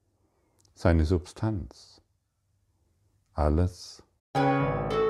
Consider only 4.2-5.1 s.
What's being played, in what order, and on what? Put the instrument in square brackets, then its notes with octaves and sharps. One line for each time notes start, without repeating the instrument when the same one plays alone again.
[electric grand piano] C#3 [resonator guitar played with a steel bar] B4 C#5 G5
[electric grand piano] G#1
[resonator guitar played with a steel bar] F#4 A4